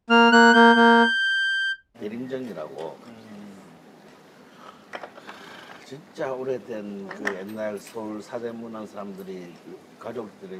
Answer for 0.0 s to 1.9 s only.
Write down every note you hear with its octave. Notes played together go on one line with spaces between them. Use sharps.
A#3 F6
A#3 F#6
A#3 G6
A#3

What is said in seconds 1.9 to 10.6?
대림정이라고 진짜 오래된 그 옛날 서울 사대문안 사람들이 가족들이